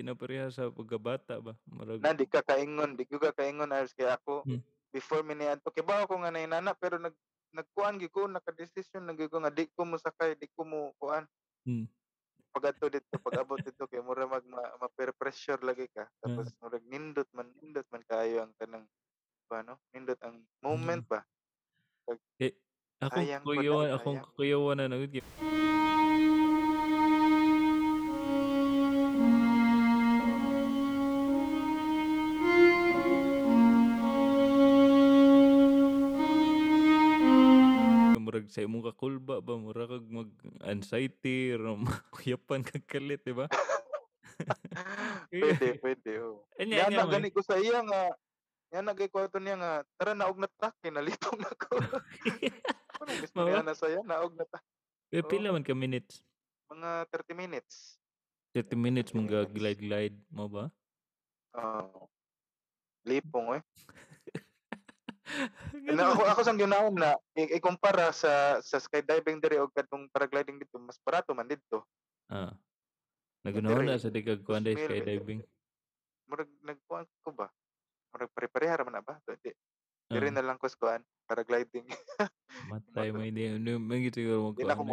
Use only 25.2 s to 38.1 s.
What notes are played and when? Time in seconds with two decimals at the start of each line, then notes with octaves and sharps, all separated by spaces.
25.41 D#4
26.49 D#4
28.10 C#4
29.18 A#3
30.25 C#4
31.32 D#4
32.39 F4
32.94 C#4
33.47 A#3
34.01 C#4
36.16 D#4
36.69 D#4
37.23 C4
37.77 A#3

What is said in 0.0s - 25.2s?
na pareha sa pagkabata ba. Murag na di ka kaingon di ko ka kaingon ayos kay ako Mm. before mi niadto kay ba ako nga nainana pero nag nagkuan gyud ko naka-decision na gyud ko nga di ko mo sakay di ko mo kuan Mm. Pag ato dito pag abot dito kay mura mag ma, ma peer pressure lagi ka. Tapos murag nindot man nindot man kayo ang tanang ano nindot ang moment ba? Eh, ako kuyawan sayang. kuyawan na nagud kay